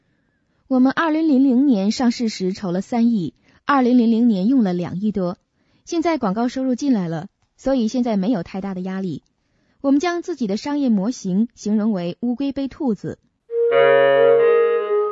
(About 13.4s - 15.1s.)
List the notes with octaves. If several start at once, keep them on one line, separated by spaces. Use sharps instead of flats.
A#4
C#3
A#4
G#3
G#4